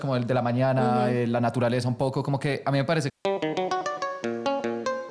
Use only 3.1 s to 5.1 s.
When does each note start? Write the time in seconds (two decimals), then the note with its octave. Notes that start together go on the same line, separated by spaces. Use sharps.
3.25 G3
3.42 D#3
3.57 F#3
3.71 F#4
3.86 D5
4.02 C#5
4.24 A#2
4.46 C#4
4.64 A#2
4.86 C5